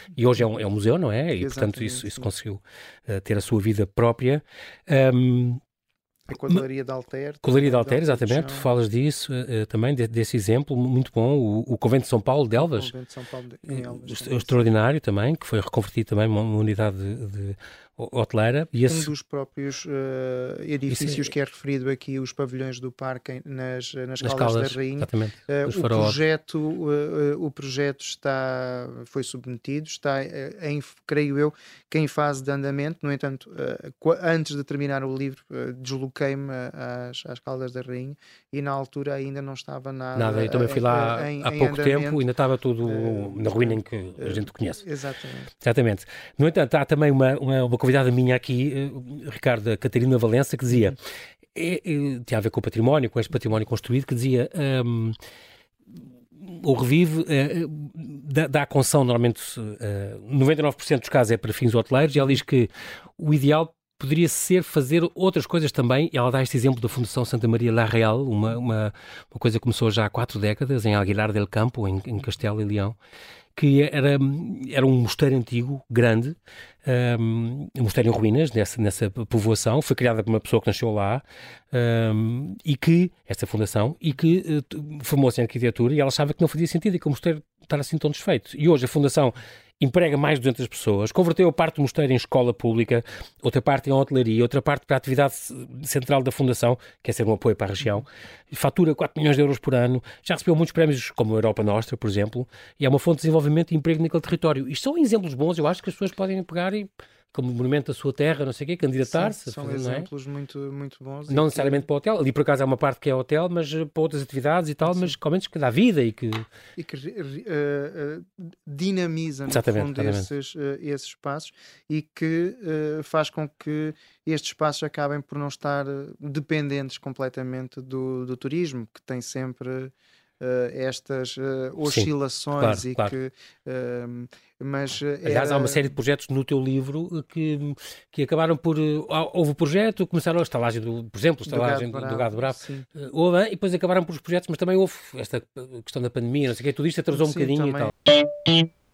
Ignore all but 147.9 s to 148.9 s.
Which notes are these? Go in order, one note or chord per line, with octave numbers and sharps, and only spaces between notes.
D3 D5
E3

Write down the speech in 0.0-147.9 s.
e hoje é um, é um museu, não é? E, Exatamente, portanto, isso, isso conseguiu uh, ter a sua vida própria. Um, a Codelaria de Alter. Codelaria de Alter, exatamente. Tu falas disso uh, também, de, desse exemplo, muito bom. O, o, Convento de São Paulo de Elvas. O Convento de São Paulo de, Elvas. extraordinário também, que foi reconvertido também uma, uma unidade de, de hoteleira. E esse... Um dos próprios uh, edifícios é... que é referido aqui, os pavilhões do parque nas, nas, nas Caldas, da Rainha. Exatamente. Uh, o, projeto, uh, o projeto está, foi submetido, está em, creio eu, que em fase de andamento. No entanto, antes de terminar o livro, desloquei-me às, às Caldas da Rainha e na altura ainda não estava nada. Nada, eu também fui lá em, há pouco tempo, ainda estava tudo na ruína em que a gente conhece. Exatamente. Exatamente. No entanto, há também uma, uma, uma convidada minha aqui, uh, Ricardo Catarina Valença, que dizia, é, é, tinha a ver com o património, com este património construído, que dizia... Um, o revive eh, dá, dá a concessão, normalmente uh, 99% dos casos é para fins hoteleiros, e ela diz que o ideal poderia ser fazer outras coisas também. Ela dá este exemplo da Fundação Santa Maria La Real, uma, uma, uma coisa que começou já há quatro décadas, em Aguilar del Campo, em, em Castelo e Leão, que era, era um mosteiro antigo, grande, um, um mosteiro em ruínas, nessa, nessa povoação, foi criada por uma pessoa que nasceu lá, um, e que, essa fundação, e que uh, formou-se em arquitetura, e ela achava que não fazia sentido e que o mosteiro estar assim tão desfeito. E hoje a fundação emprega mais de 200 pessoas, converteu a parte do mosteiro em escola pública, outra parte em hotelaria, outra parte para a atividade central da Fundação, que é ser um apoio para a região, fatura 4 milhões de euros por ano, já recebeu muitos prémios, como a Europa Nostra, por exemplo, e é uma fonte de desenvolvimento e emprego naquele território. Isto são exemplos bons, eu acho que as pessoas podem pegar e como monumento da sua terra, não sei o quê, candidatar-se. São fazer, exemplos não é? muito, muito bons. Não necessariamente que... para o hotel, ali por acaso há uma parte que é hotel, mas eh, para outras atividades e tal, sim. mas ao menos que dá vida e que... E que uh, uh, dinamiza, no exatamente, fundo, esses, uh, esses espaços e que faz com que estes espaços acabem por não estar dependentes completamente do, do turismo, que tem sempre uh, estas uh, oscilações Sim, claro, e claro. que. Uh, mas Aliás, era... há uma série de projetos no teu livro que, que acabaram por. houve o projeto, começaram a estalagem, do, por exemplo, a estalagem do, do Gado Bravo, houve, e depois acabaram por os projetos, mas também houve esta questão da pandemia, não sei o que, tudo isto atrasou Sim, um bocadinho e tal.